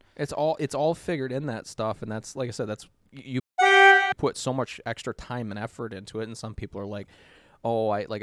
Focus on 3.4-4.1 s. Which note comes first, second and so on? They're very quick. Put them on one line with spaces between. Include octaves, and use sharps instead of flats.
F#5 G4 G5